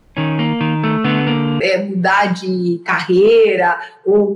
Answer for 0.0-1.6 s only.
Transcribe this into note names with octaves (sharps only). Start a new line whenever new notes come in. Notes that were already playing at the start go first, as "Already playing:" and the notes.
D#3 C#4
A#3
D#3
A3
D3 B3
A#3